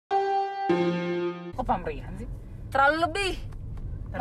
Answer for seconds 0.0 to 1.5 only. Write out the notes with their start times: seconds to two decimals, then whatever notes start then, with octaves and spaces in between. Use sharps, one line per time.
0.11 G4
0.69 F3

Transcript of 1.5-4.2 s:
kok pamrihan sih? terlalu lebih Terlalu